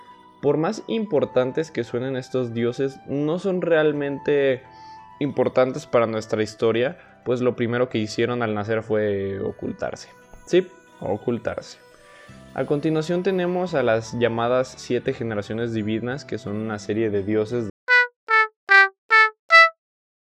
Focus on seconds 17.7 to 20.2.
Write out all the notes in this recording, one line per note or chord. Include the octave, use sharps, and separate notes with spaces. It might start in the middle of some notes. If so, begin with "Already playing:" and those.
B4
A4
G4
A4
E5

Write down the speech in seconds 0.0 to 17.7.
Por más importantes que suenen estos dioses, no son realmente importantes para nuestra historia, pues lo primero que hicieron al nacer fue ocultarse. Sí, ocultarse. A continuación tenemos a las llamadas siete generaciones divinas, que son una serie de dioses